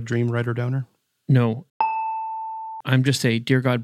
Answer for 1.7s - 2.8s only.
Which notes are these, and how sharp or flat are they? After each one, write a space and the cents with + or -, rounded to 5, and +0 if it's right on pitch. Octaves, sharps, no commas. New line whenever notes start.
A5 +15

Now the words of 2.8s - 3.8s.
I'm just a, dear God,